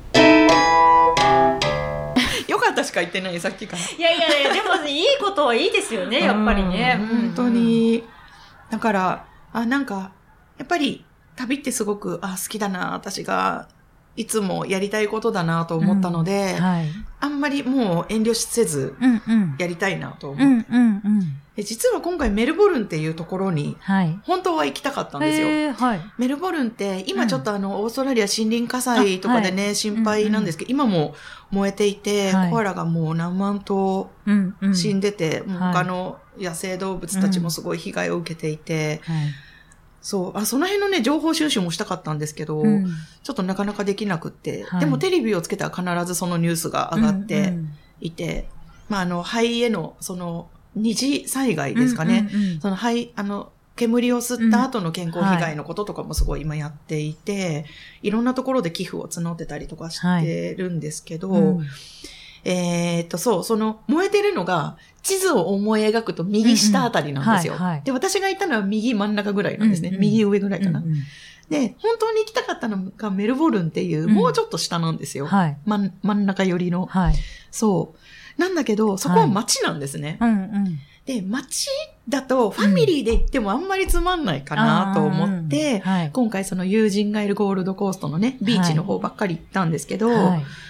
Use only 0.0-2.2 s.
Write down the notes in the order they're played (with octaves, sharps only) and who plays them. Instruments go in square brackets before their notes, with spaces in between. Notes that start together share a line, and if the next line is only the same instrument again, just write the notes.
[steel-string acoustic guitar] D#4 E4 A4 E5
E3 B4
C3 E3
D2